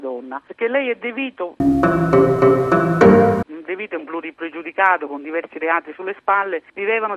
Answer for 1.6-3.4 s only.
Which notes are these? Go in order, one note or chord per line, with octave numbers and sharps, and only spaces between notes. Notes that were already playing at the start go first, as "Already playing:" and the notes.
Already playing: C#2
E3
C3
C3
E3
G2 A#3 A#4